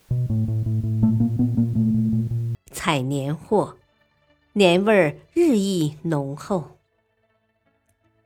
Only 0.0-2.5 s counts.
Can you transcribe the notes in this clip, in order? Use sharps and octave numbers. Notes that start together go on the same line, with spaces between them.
B2
A2
A2
A2
A2
A#2 A3
A#2 A#3
A#2 B3
A#2 A#3
A#2 A3
A#2
A#2
A#2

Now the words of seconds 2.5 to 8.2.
采年货，年味儿日益浓厚。